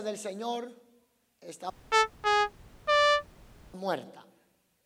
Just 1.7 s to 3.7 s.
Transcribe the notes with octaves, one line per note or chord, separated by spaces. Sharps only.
A4
G#4
D5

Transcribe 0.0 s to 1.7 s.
del Señor está